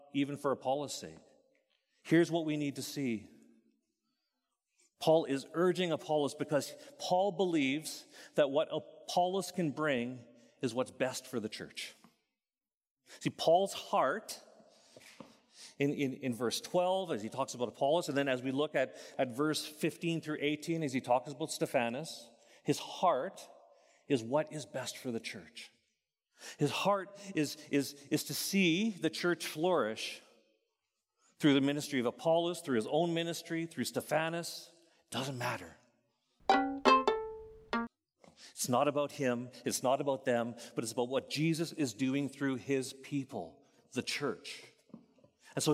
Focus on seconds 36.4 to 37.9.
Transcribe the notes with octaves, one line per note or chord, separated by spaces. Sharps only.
C#4 B4 G5
C4 A4 C5
A4
A#3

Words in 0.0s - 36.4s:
even for Apollos' sake. Here's what we need to see Paul is urging Apollos because Paul believes that what Apollos can bring is what's best for the church. See, Paul's heart in, in, in verse 12 as he talks about Apollos, and then as we look at, at verse 15 through 18 as he talks about Stephanas, his heart is what is best for the church. His heart is, is, is to see the church flourish through the ministry of Apollos, through his own ministry, through Stephanas. Doesn't matter.